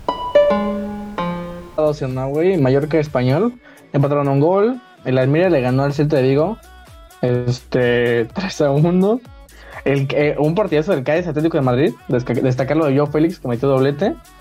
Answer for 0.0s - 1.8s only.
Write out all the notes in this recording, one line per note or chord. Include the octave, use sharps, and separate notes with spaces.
B5
D5
G#3
F3